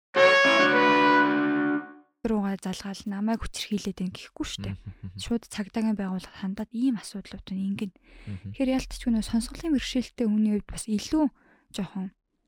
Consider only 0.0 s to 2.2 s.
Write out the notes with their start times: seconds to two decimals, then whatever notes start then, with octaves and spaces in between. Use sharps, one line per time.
0.16 F#4 A4 C#5
0.45 C#4 E4
0.59 D4 F#4
0.73 B4